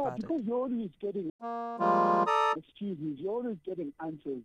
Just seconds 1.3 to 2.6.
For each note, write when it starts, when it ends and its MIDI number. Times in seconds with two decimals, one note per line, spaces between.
1.42 1.76 58
1.79 2.23 53
1.79 2.23 55
1.79 2.23 56
1.79 2.23 58
1.79 2.23 65
2.27 2.52 69
2.27 2.52 74
2.27 2.52 82
2.27 2.52 87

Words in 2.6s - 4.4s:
excuses. You're always getting answers.